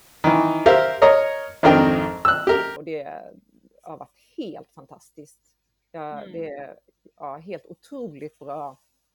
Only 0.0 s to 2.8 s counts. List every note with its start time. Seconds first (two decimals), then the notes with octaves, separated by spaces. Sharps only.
0.24 D#3 E3
0.66 G4 A#4 C5 E5 F5
1.02 A#4 C#5 D#5 A#5
1.63 G#1 F2 D#3 D4 A#4 G5
2.25 E6 F#6
2.47 G4 A#4